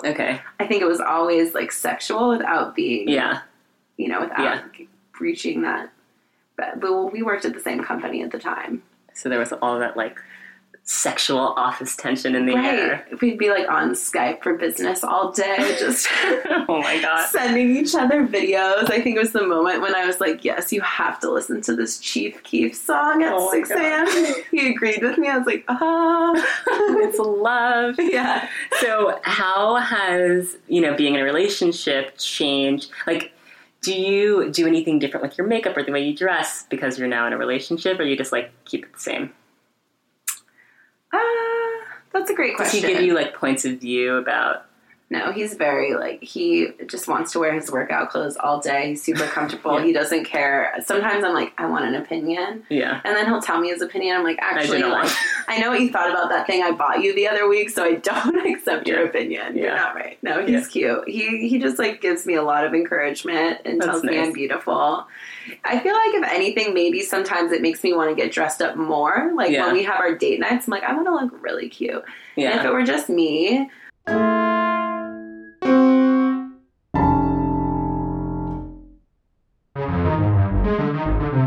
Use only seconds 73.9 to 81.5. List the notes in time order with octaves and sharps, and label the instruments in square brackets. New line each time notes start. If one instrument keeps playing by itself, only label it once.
[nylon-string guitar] A3 E4 G#4 [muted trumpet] F4 [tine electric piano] E5 [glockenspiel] G#6
[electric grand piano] C4 F#4
[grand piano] F1 C#4 A5 B5
[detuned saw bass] C#3
F2
D#3
G#2
G2
G1
G#3
D3
D#3
G#1
D3
C3